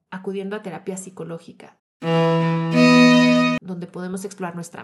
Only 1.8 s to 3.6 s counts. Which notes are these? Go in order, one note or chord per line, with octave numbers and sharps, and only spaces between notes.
E3
B3 D#5